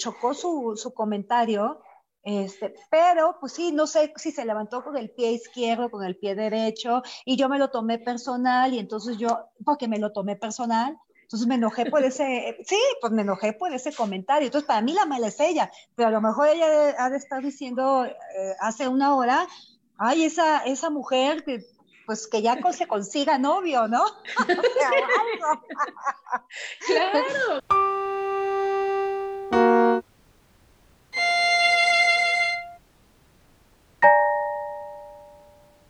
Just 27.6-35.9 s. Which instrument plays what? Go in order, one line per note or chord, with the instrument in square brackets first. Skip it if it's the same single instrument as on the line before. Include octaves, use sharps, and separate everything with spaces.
[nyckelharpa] G4 [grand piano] D6
[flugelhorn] A#3 [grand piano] F#4
[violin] F5 C7
[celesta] D5 G#5 A#5 A#6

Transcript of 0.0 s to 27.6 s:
chocó su, su comentario, este, pero pues sí, no sé si se levantó con el pie izquierdo, con el pie derecho, y yo me lo tomé personal, y entonces yo, porque me lo tomé personal, entonces me enojé por ese, sí, pues me enojé por ese comentario. Entonces para mí la mala es ella, pero a lo mejor ella ha de estar diciendo eh, hace una hora, ay, esa, esa mujer que pues que ya se consiga novio, ¿no? claro.